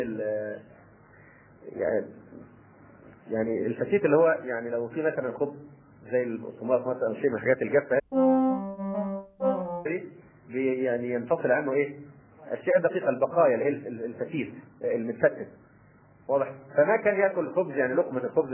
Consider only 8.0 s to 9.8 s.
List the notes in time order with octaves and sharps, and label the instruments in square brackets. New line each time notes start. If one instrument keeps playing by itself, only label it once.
[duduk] F3 [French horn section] C4
[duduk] G3
G3
G#3
G3
[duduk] G3 [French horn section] C4
[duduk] F#3
F3